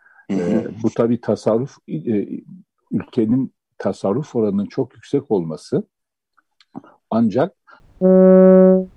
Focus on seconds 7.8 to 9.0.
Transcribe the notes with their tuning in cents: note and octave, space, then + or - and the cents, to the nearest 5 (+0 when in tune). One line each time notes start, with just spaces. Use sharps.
F#3 +15